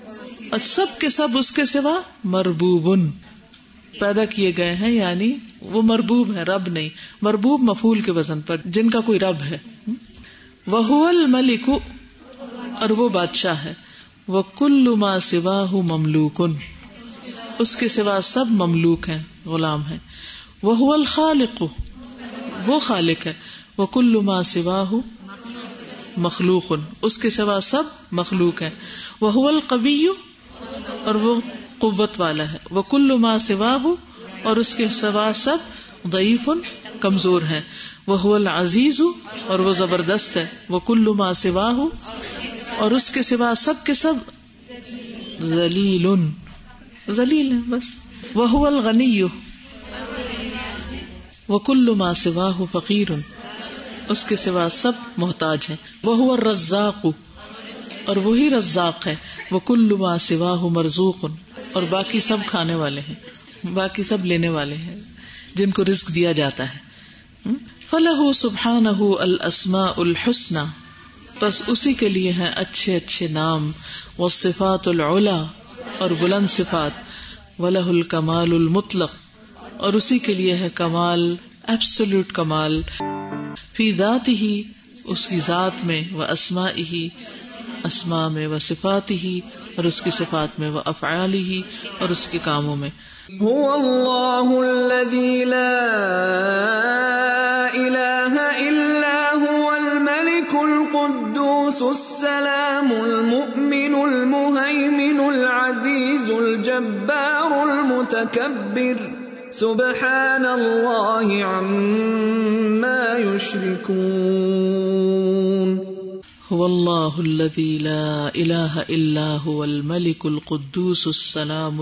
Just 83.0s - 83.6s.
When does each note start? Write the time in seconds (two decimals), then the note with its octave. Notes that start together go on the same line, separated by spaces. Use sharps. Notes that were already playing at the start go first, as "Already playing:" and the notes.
Already playing: G2 D3 G3 A5
83.30 G2 D3 A3